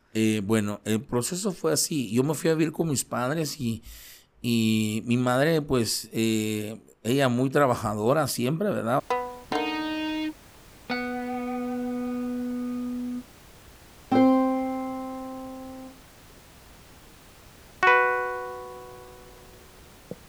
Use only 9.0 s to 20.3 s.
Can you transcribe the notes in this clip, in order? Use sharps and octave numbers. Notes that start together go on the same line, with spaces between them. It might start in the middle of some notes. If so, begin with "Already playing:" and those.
B3
D3 A#3 D#4
B3 F#5
C4 C5
F#4 B4